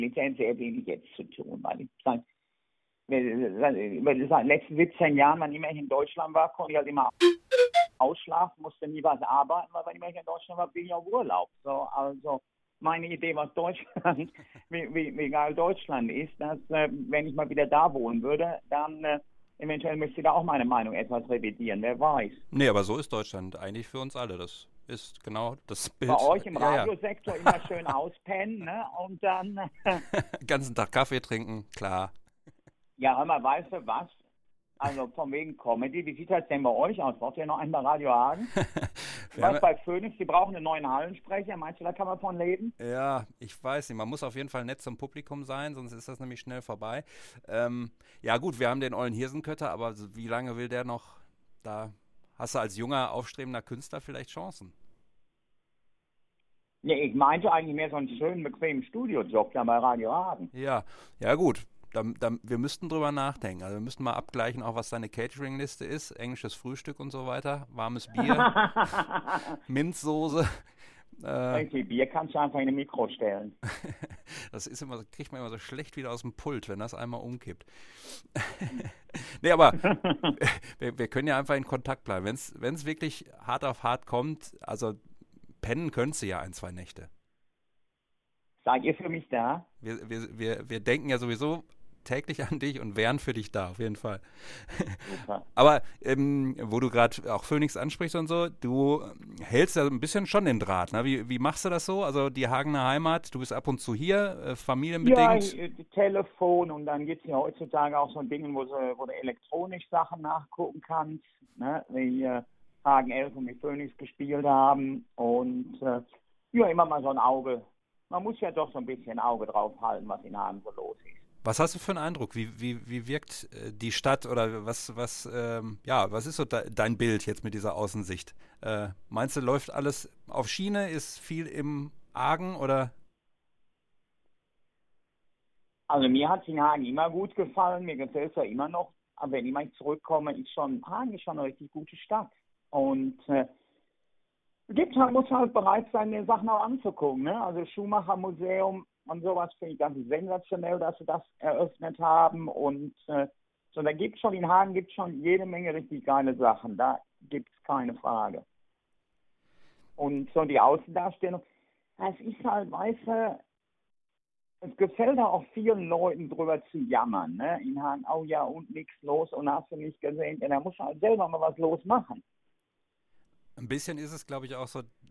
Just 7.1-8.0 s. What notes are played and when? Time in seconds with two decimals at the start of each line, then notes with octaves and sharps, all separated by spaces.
7.21 F4
7.52 C5
7.57 B4
7.74 F5